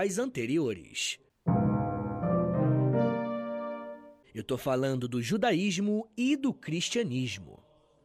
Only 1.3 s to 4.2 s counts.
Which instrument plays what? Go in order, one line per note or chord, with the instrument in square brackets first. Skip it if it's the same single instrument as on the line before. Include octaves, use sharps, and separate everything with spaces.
[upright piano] E1 C#2 G#2
[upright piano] E1 D5 D6 [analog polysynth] F3
[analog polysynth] C3 D#3 G3 [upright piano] D#4 C5 D#5
[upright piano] G2 A#3 [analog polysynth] D5